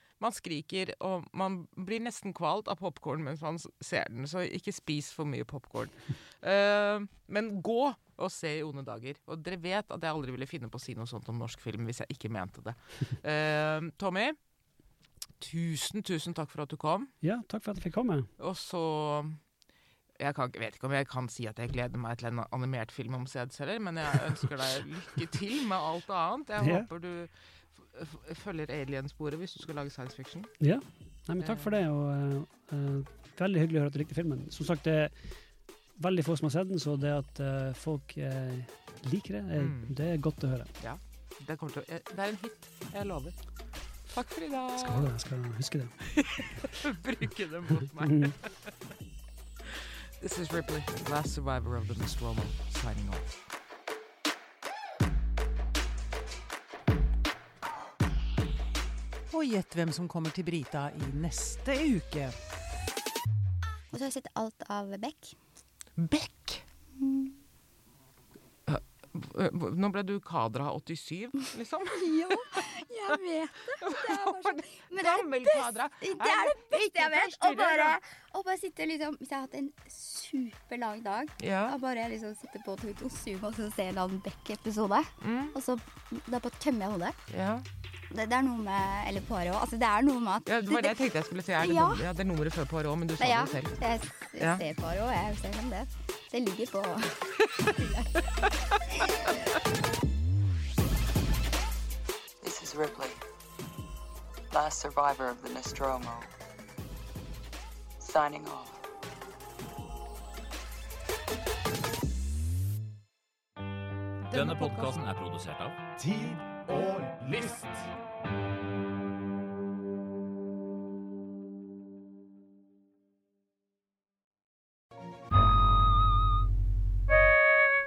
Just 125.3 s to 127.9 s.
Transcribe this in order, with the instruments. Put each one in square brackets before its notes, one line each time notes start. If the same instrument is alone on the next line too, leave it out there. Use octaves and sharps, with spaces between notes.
[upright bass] F#1 G#2 [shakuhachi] D#6
[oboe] C#5 [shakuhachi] D#5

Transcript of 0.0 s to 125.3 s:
man skriker, og man blir nesten kvalt av popkorn mens man ser den. Så ikke spis for mye popkorn. men gå og se i onde dager. Og dere vet at jeg aldri ville finne på å si noe sånt om norsk film hvis jeg ikke mente det. Uh, Tommy, tusen, tusen takk for at du kom. Ja, takk for at jeg fikk komme. Og så Jeg kan, vet ikke om jeg kan si at jeg gleder meg til en animert film om sædceller, men jeg ønsker deg lykke til med alt annet. Jeg yeah. håper du følger alien-sporet hvis du skal lage science fiction. Ja. Nei, men takk for det, og uh, veldig hyggelig å høre at du likte filmen. Som sagt, det er veldig få som har sett den, så det at uh, folk uh, liker det, er, Mm. det er godt å høre. Det, til å, det er en hit. Jeg lover. Takk for i dag. Skal jeg skal huske det. bruke det mot meg. This is Ripley, last survivor of the Nostromo, signing off. Og gjett hvem som kommer til Brita i neste uke. Og så har jeg sett alt av Beck. Beck! Nå ble du Kadra 87, liksom? Jo, jeg vet det. Det er bare sånn. Men det er det beste, Kadra. det, er det beste jeg vet. Å bare, bare sitte liksom Hvis jeg har hatt en superlang dag, Ja. og bare liksom sitte på og zoom og se en annen Beck-episode, Mm, og så da bare tømmer jeg hodet. ja. Det, det er noe med Eller Poirot. Altså, det er noe med at ja, det var det jeg tenkte jeg skulle si. Er det, Ja. nummer- ja, det er nummeret før Poirot, men du sa ja, det jo selv. jeg, jeg ser Poirot, jeg ser som det. Det ligger på This is Ripley, last survivor of the Nostromo. Signing off. Denne podkasten er produsert av Tid og list.